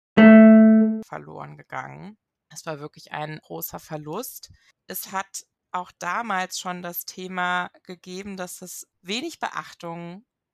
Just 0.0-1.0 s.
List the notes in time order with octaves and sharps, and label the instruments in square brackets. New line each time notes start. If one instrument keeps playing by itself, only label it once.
[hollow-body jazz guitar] A3